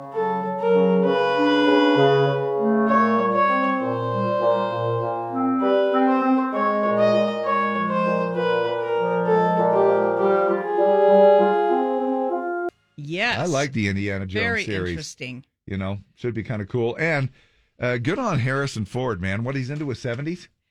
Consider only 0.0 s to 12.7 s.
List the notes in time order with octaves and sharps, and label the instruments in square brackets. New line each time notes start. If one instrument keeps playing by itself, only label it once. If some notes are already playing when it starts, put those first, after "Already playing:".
Already playing: [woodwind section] C#3
[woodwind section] F#3 [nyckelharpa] A4
[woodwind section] F#3
[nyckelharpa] A#4
[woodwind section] C#3
[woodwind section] C#3 [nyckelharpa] B4
[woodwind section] D4
C#3
C#3
C#3
A3
[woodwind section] A#2 [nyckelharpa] C#5
[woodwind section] G3
[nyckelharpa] C#5
[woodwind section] C4
[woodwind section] A#2 [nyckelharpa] C5
[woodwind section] G3
A#2
A#2
A#2
C4
[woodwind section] G3 [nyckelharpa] B4
[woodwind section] C4
[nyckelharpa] C5
[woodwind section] C4
[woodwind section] G#3 [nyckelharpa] C#5
[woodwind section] A#2
[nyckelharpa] D#5
[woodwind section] A#2
[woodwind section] G#3 [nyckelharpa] C#5
[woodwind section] F3
[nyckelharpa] C5
[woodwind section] A#2
[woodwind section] A#2 [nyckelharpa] B4
[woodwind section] A#2
[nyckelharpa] A#4
[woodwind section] F3
[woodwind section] G#3 [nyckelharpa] A4
[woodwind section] A#2
[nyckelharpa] G4
[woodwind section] F3
[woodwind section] G3 [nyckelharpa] G4
[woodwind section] F4
[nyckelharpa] G#4
[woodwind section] G3
G3
F4
C4
C4
F4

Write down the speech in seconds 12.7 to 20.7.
Yes. I like the Indiana Jones Very series. interesting. You know, should be kind of cool. And uh, good on Harrison Ford, man. What he's into his 70s?